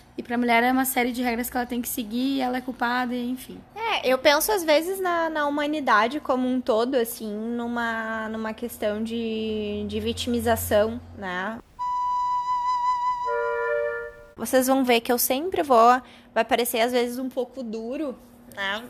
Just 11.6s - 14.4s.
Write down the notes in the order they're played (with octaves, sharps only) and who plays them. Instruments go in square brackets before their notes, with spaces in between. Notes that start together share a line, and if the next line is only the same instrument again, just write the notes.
[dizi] B5
[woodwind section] A#4 D5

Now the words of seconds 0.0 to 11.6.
E pra mulher é uma série de regras que ela tem que seguir, ela é culpada, enfim. É, eu penso às vezes na, na humanidade como um todo, assim, numa, numa questão de, de vitimização, né?